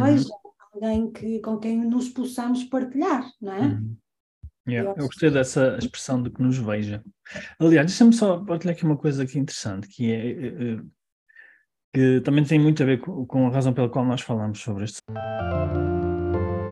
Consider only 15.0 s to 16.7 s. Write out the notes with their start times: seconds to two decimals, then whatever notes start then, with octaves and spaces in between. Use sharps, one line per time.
15.08 A2
15.16 E5 G5
15.24 A2
15.39 F2 D5 F5
15.51 D3 C5 E5
15.71 F2 D4 F4
15.87 F3
16.03 F2
16.18 F2
16.34 G2 A4 C5
16.49 F3